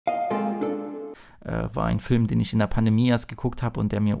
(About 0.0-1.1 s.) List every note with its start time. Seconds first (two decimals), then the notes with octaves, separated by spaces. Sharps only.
0.07 D#5 F5
0.30 G#3 A#3 C4 F4 A4 C5
0.61 D4 A4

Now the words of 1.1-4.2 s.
äh, war ein Film, den ich in der Pandemie erst geguckt habe und der mir